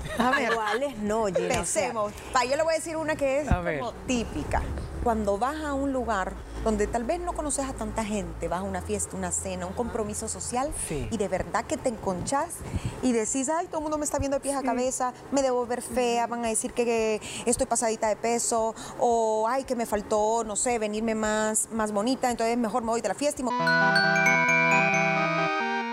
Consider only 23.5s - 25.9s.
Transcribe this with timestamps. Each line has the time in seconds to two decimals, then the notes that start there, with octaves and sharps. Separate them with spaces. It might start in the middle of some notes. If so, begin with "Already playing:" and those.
Already playing: B3
23.59 E3
23.67 F#6
23.81 G3
23.96 G6
24.04 E3
24.16 D7
24.26 B3 C#7
24.48 E3 D7
24.71 G3 D#7
24.93 E3 C#7
25.16 D#4
25.38 G4
25.60 A#3